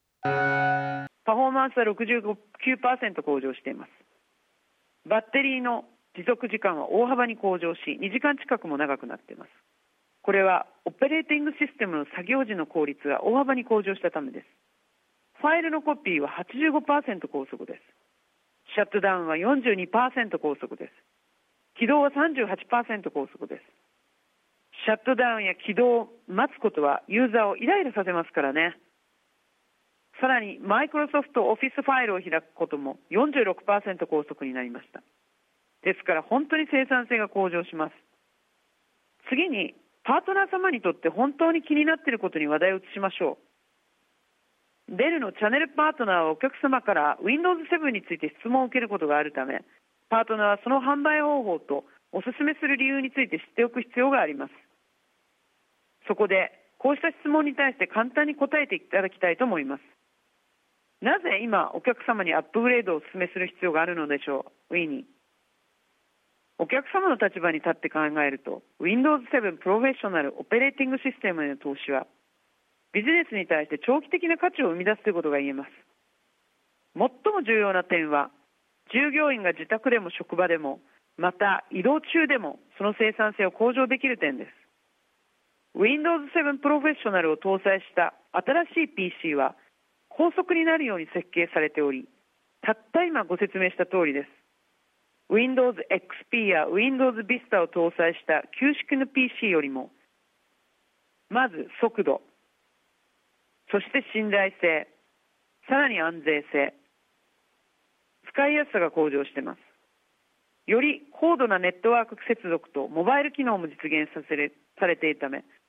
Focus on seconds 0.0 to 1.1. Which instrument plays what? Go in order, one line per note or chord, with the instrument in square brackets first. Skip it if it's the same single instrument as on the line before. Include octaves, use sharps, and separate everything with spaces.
[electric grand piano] C#3 [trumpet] F#5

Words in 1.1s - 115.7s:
パフォーマンスは69%向上しています。バッテリーの 持続時間は大幅に向上し、2時間近くも長くなっています。これはオペレーティングシステムの作業時の効率が大幅に向上したためです。ファイルのコピーは85%高速です。シャットダウンは42%高速です。起動は38%高速です。シャットダウンや起動を待つことはユーザーをイライラさせますからね。さらに、マイクロソフトオフィスファイルを開くことも46%高速になりました。ですから本当に生産性が向上します。次に、パートナー様にとって本当に気になっていることに話題を移しましょう。デルのチャンネルパートナーはお客様から Windows 7について質問を受けることがあるため、パートナーはその販売方法とお勧めする理由について知っておく必要があります。そこで、こうした質問に対して簡単に答えていただきたいと思います。なぜ今、お客様にアップグレードをお勧めする必要があるのでしょう、ウィニー。お客様の立場に立って考えると、Windows 7 Professional オペレーティングシステムへの投資は、ビジネスに対して長期的な価値を生み出すということが言えます。最も重要な点は、従業員が自宅でも職場でも、また移動中でもその生産性を向上できる点です。Windows 7 Professional を搭載した新しい PC は 高速になるように設計されており、たった今ご説明した通りです。Windows XP や Windows Vista を搭載した旧式の PC よりも、まず速度、そして信頼性、さらに安全性、使いやすさが向上しています。より高度なネットワーク接続とモバイル機能も実現させれされているため、